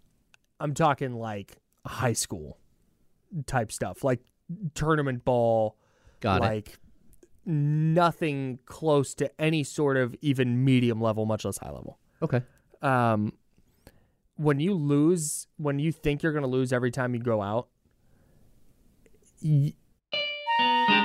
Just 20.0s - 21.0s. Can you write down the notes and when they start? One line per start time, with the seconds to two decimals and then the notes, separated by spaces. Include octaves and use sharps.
20.13 D5
20.47 A#5
20.59 B3
20.88 G#3 D4 G4